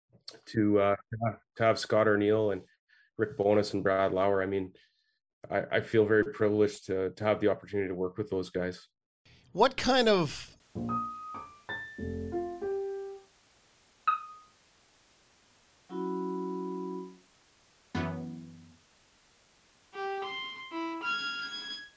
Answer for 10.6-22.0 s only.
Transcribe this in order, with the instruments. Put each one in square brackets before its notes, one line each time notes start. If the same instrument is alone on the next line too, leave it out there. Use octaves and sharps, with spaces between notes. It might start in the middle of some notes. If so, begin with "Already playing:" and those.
[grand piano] A#1
D#6
D6
A6
F1
F4
G4
[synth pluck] D#6
[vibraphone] F#3 C#4 E4 F#4 B5
[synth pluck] F#2 E3 B3
[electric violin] G4
C6
E4
F6 G#6
G#6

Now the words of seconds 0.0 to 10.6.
to uh, to have Scott Arniel and Rick Bowness and Brad Lauer. I mean, I, I feel very privileged to to have the opportunity to work with those guys. What kind of